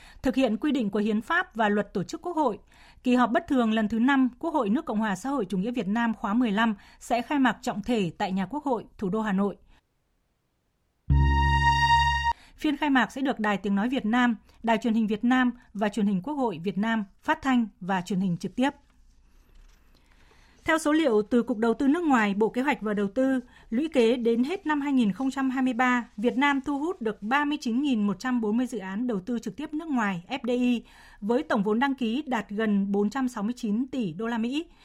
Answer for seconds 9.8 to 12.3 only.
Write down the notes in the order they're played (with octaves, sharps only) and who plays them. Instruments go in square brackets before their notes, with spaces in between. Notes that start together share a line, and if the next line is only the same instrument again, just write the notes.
[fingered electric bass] C#2 [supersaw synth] A#5